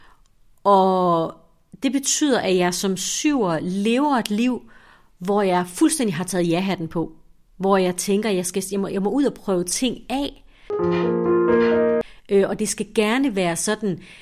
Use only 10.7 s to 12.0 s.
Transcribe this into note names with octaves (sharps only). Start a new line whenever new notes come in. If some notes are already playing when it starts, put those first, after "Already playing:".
Already playing: G#4
F3
A#3
F4
A#3
D#4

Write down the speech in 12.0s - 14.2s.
Øh, og det skal gerne være sådan